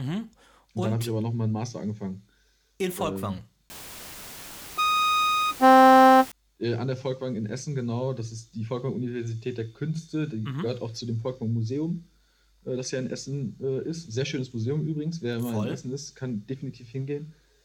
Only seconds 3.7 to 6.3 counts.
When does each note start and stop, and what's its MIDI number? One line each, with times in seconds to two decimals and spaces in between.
4.78 5.50 87
5.61 6.20 60